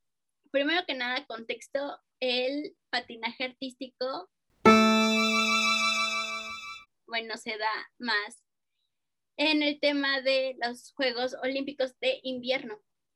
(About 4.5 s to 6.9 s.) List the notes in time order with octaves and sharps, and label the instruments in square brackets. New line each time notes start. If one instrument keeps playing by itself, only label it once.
[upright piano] A3 [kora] A4 [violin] D6 E6